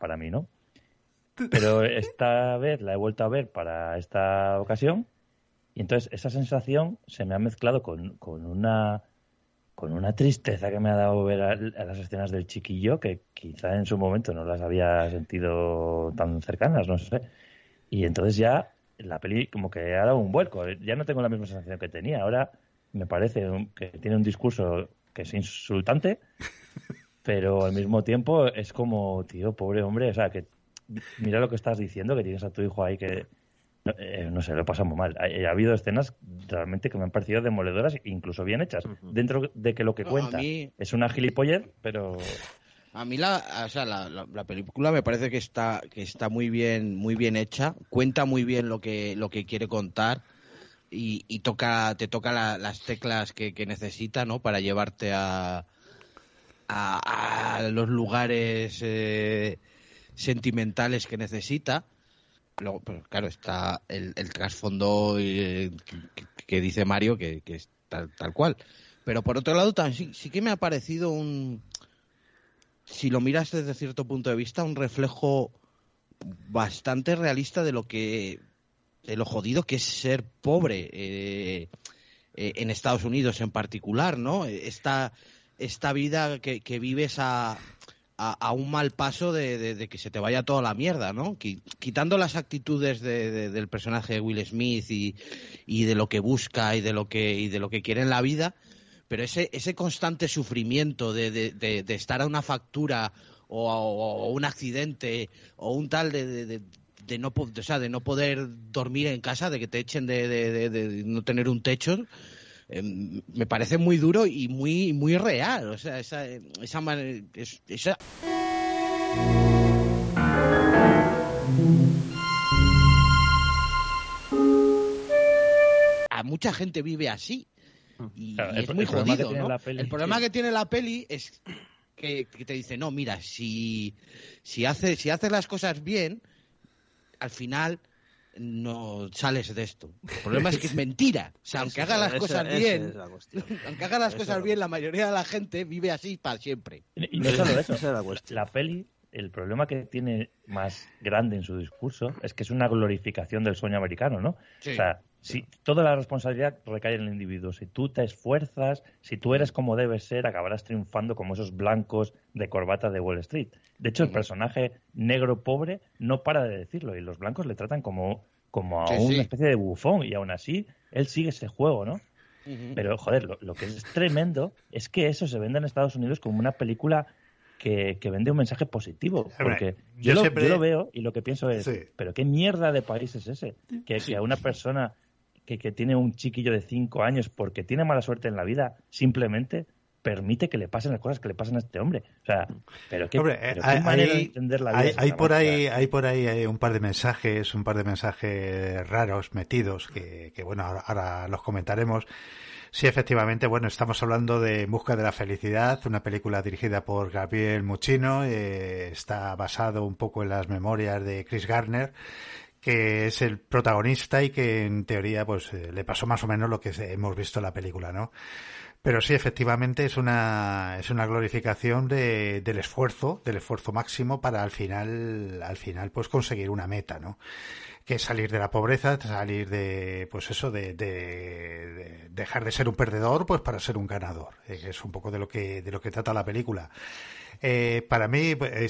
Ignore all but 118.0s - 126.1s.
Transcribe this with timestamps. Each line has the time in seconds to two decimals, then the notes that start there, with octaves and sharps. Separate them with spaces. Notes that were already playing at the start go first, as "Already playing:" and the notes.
118.23 E4 F#4
119.15 A#1
120.17 D#2
120.33 C4 D4 G#4
120.52 F1 D#4 G#6
120.73 A#2 D#3 E3 F#3 A3 A#3
121.13 B4
121.28 C2
121.42 C3
121.58 E3
121.73 C3
122.16 C6 F6
122.52 D1 C#3
124.32 C#4 G#4
125.09 D5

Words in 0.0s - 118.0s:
para mí, ¿no? Pero esta vez la he vuelto a ver para esta ocasión y entonces esa sensación se me ha mezclado con, con una con una tristeza que me ha dado ver a, las escenas del chiquillo que quizá en su momento no las había sentido tan cercanas, no sé. Y entonces ya la peli como que ha dado un vuelco. Ya no tengo la misma sensación que tenía. Ahora me parece que tiene un discurso que es insultante, pero al mismo tiempo es como, tío, pobre hombre, o sea, que mira lo que estás diciendo, que tienes a tu hijo ahí que no, eh, no sé, lo pasa muy mal. Ha, ha, habido escenas realmente que me han parecido demoledoras, incluso bien hechas, uh -huh. dentro de que lo que cuenta mí... es una gilipollez, pero... A mí la, o sea, la, la, la, película me parece que está, que está muy bien, muy bien hecha, cuenta muy bien lo que, lo que quiere contar y, y toca, te toca la, las teclas que, que, necesita, ¿no? Para llevarte a, a, los lugares eh, sentimentales que necesita. Luego, pero claro, está el, trasfondo eh, que, dice Mario, que, es tal, tal, cual. Pero por otro lado, también, sí, que me ha parecido un, si lo miras desde cierto punto de vista, un reflejo bastante realista de lo que, de lo jodido que es ser pobre eh, eh, en Estados Unidos en particular, ¿no? Esta, esta vida que, que vives a, a, un mal paso de, que se te vaya toda la mierda, ¿no? Quitando las actitudes del personaje de Will Smith y, de lo que busca y de lo que, y de lo que quiere en la vida, pero ese, ese constante sufrimiento de, estar a una factura o, un accidente o un tal de, no, o sea, de no poder dormir en casa, de que te echen de, no tener un techo, Em, me parece muy duro y muy muy real. O sea, esa, esa,